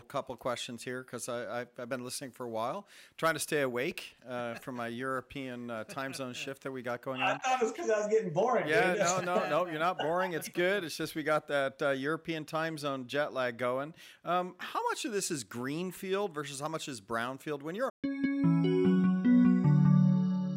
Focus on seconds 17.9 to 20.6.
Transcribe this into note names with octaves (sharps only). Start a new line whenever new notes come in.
C#4
C#4
E3
F#4
F#3
F#3
B3
F#3
D3
D3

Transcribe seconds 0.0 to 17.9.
couple questions here because I I've, I've, been listening for a while, trying to stay awake uh, from my European uh, time zone shift that we got going on. I thought it was because I was getting boring. Yeah, dude. no, no, no, you're not boring. It's good. It's just we got that uh, European time zone jet lag going. Um, how much of this is greenfield versus how much is brownfield? When you're